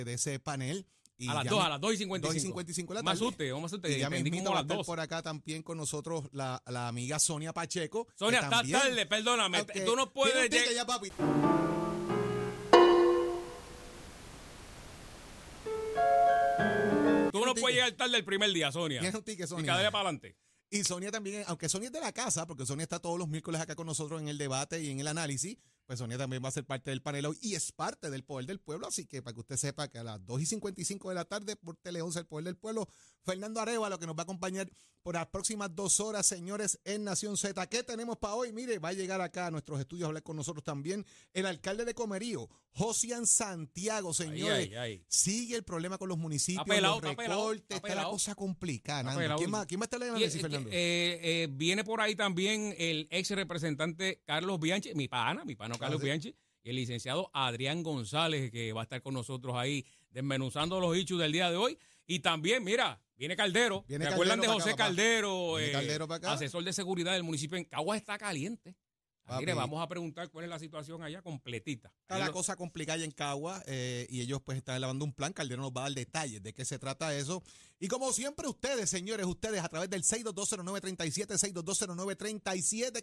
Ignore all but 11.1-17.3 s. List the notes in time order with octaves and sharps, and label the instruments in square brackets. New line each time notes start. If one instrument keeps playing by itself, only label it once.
[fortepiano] D2 A#2 D3 D#3 B3
E2 F3 G#3 E4 A5 D6
B1 G#4
[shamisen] F4 B4
[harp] A4
C#5 F5
C#5 G6
A#1 G#3 A3 G4 G6 G#6
G#3 D4
A#4 C#5 D#5 G#5 A5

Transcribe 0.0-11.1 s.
de ese panel. Y a las ya 2, mi- a las 2 y 55. 2 y 55 de la Más tarde. usted, vamos a usted. Y ya como va a las estar 2. por acá también con nosotros la, la amiga Sonia Pacheco. Sonia, está también tarde, perdóname. Ok. Tú no puedes, ticket ya, papi,